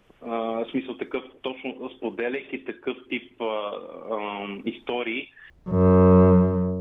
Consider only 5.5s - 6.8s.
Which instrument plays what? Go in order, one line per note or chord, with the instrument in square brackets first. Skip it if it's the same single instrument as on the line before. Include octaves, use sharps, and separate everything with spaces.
[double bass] F#2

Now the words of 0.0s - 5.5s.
А, смисъл такъв, точно споделяйки такъв тип а, а, истории,